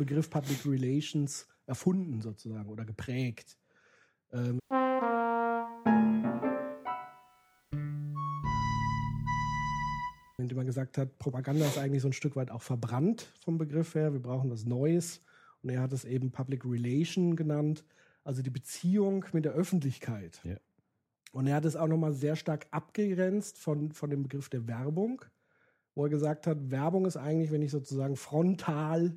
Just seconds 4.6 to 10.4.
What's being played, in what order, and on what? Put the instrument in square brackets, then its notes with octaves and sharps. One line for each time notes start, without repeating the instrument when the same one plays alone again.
[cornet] C4
A#3
[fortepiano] D2 A2 A4 A#4 G#5 A#5
C2 A#2
C4 D4 A4
F#5 B5 E6
[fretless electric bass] D3
[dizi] C#6
[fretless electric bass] D1 A1 D2 [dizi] B5
[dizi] B5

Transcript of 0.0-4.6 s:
Begriff Public Relations erfunden sozusagen oder geprägt, ähm,